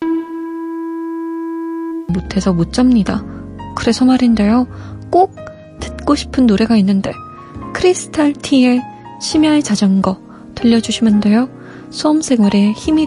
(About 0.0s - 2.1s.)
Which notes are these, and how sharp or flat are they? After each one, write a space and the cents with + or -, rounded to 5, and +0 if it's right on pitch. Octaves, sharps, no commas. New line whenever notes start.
E4 +0